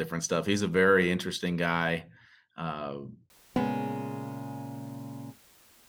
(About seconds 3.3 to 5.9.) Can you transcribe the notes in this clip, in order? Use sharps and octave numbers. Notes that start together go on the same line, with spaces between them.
A#2 C#3 G#3 B3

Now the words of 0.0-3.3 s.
different stuff. He's a very interesting guy. Uh,